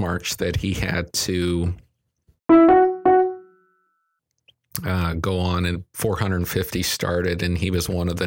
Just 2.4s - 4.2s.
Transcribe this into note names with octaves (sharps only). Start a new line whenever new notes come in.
E4
F#4
F#4